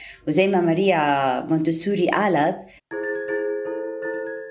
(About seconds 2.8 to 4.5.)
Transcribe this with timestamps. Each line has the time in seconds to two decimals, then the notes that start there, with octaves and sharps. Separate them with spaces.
2.91 E4 G#4 C5 G#6
3.03 A6
3.15 G#6
3.28 E4 G#4 C5 A6
3.65 E4 A4 C5
4.02 E4 A4 C5 A6
4.14 A6
4.27 G#6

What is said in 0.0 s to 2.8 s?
وزي ما ماريا مونتسوري قالت